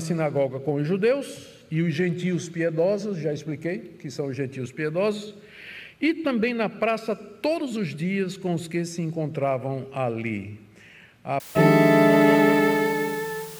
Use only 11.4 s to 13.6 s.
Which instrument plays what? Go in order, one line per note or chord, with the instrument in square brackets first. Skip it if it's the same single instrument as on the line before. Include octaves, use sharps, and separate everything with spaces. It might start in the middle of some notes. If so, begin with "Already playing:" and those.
[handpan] D#3 F3 G4 [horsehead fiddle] G#3 D4 [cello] A4 [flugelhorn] E5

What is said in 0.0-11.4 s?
sinagoga com os judeus e os gentios piedosos, já expliquei que são os gentios piedosos, e também na praça todos os dias com os que se encontravam ali. A